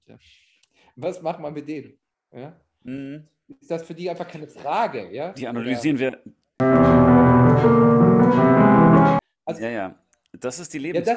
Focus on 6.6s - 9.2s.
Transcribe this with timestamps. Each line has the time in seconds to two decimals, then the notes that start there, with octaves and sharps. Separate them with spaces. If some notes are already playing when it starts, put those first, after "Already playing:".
Already playing: C3
6.72 E2
6.90 B2
7.08 B3
7.27 B2
7.45 D3
7.63 A#3
7.82 D3
8.00 F#3
8.19 B3
8.37 C3
8.56 G#3
8.75 E3
8.93 C#4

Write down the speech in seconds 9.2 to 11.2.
Also, ja, ja. Das ist die Lebenswelt.